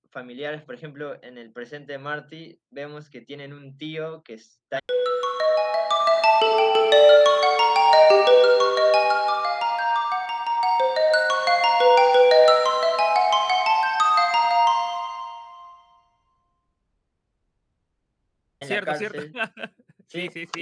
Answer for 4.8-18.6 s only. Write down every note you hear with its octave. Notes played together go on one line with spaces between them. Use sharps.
B4
E6
C#6
D#5
G#5
E5
D6
E5
A5
A4
G5
A4
D5
F6
C#6
F#5
A#5
G5
D#5
G4
B4
F6
C#6
D#5
G#5
F6
D6
F5
A#5
G6
D6
F#5
A#5
A#5
F#5
C5
D#5
F#6
C#6
F5
A#5
B4
G5
B4
D#5
E6
C6
E5
G#5
F#5
C6
F#5
A5
G6
D#6
F5
A#5
F5
C6